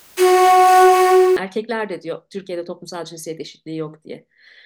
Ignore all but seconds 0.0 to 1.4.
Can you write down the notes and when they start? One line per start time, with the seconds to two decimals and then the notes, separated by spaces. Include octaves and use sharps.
0.19 F#4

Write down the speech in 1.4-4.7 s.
Erkekler de diyor Türkiye'de toplumsal cinsiyet eşitliği yok diye.